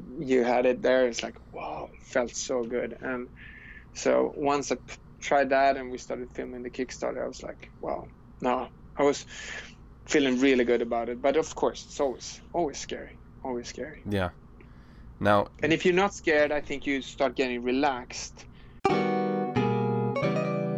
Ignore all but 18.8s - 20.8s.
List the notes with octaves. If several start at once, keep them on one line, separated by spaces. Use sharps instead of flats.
G4
D#3 G3 B3 F#4
B2 G3 A#3 G#4
C#5
C#3 E3 G3 B3 D5
D#5
D5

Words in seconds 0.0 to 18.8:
we, you had it there, it's like wow, it felt so good. And so once I p- tried that and we started filming the Kickstarter, I was like, wow, no, I was feeling really good about it. But of course, it's always always scary, always scary. Yeah. Now, And if you're not scared, I think you start getting relaxed.